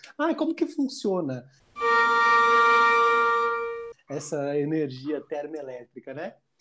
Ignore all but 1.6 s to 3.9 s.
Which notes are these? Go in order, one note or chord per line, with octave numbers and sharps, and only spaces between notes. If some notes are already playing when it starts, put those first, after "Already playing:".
A#4 D6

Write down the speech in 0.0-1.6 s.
ah, como que funciona